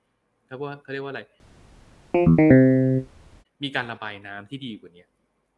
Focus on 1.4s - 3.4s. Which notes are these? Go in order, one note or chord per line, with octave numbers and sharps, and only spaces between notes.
F3
E2
D#3
C3